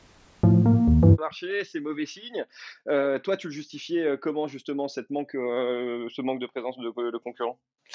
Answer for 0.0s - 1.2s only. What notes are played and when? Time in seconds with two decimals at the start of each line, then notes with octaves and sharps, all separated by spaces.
0.43 A2 F3
0.65 A#3
0.88 D#2
1.03 G2 E3